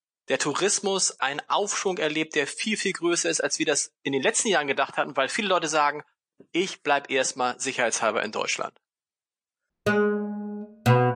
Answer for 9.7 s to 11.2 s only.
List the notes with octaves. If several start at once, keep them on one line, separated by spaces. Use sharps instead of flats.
G#3
B2